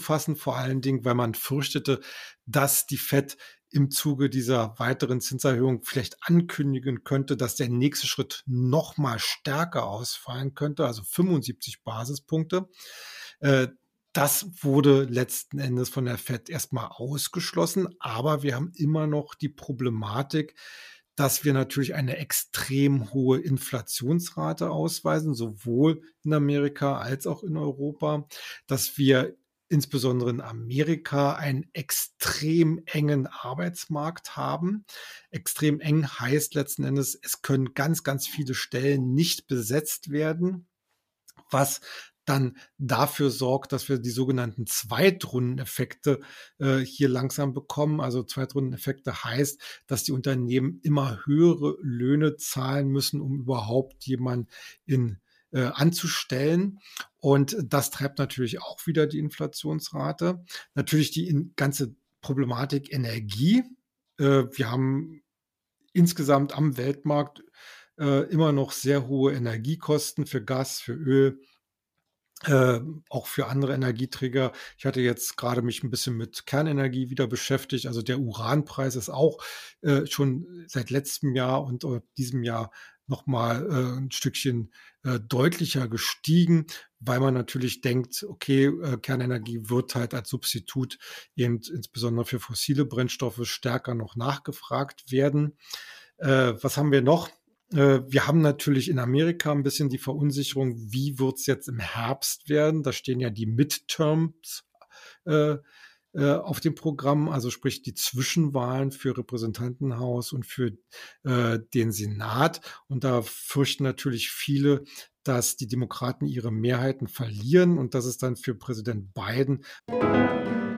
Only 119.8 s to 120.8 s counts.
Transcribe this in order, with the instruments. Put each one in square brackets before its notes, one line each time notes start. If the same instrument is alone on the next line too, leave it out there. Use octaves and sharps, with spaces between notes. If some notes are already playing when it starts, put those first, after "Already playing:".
[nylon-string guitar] A#3 C#4 B4
[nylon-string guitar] D#2 G#2 C#3 [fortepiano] G#3 E4
[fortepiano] B3
[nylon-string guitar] D2
G3 A3 A#3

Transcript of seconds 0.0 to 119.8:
fassen, vor allen Dingen, weil man fürchtete, dass die Fed im Zuge dieser weiteren Zinserhöhung vielleicht ankündigen könnte, dass der nächste Schritt noch mal stärker ausfallen könnte, also 75 Basispunkte. Äh, das wurde letzten Endes von der Fed erstmal ausgeschlossen, aber wir haben immer noch die Problematik, dass wir natürlich eine extrem hohe Inflationsrate ausweisen, sowohl in Amerika als auch in Europa, dass wir insbesondere in Amerika einen extrem engen Arbeitsmarkt haben. Extrem eng heißt letzten Endes, es können ganz, ganz viele Stellen nicht besetzt werden, was dann dafür sorgt, dass wir die sogenannten Zweitrundeneffekte äh, hier langsam bekommen. Also Zweitrundeneffekte heißt, dass die Unternehmen immer höhere Löhne zahlen müssen, um überhaupt jemanden in äh, anzustellen. Und das treibt natürlich auch wieder die Inflationsrate. Natürlich die ganze Problematik Energie. Äh, wir haben insgesamt am Weltmarkt äh, immer noch sehr hohe Energiekosten für Gas, für Öl, äh, auch für andere Energieträger. Ich hatte jetzt gerade mich ein bisschen mit Kernenergie wieder beschäftigt. Also der Uranpreis ist auch äh, schon seit letztem Jahr und äh, diesem Jahr nochmal äh, ein Stückchen äh, deutlicher gestiegen, weil man natürlich denkt, okay, äh, Kernenergie wird halt als Substitut eben insbesondere für fossile Brennstoffe stärker noch nachgefragt werden. Äh, was haben wir noch? Äh, wir haben natürlich in Amerika ein bisschen die Verunsicherung, wie wird's jetzt im Herbst werden? Da stehen ja die Midterms äh, äh, auf dem Programm, also sprich die Zwischenwahlen für Repräsentantenhaus und für äh, den Senat. Und da fürchten natürlich viele, dass die Demokraten ihre Mehrheiten verlieren und dass es dann für Präsident Biden